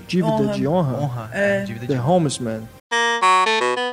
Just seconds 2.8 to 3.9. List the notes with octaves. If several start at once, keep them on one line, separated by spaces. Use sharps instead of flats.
A#3
F#3
A3
B2
B3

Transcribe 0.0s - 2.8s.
Dívida Honra. de Honra, Honra. É. Dívida The de Homesman. The Homesman.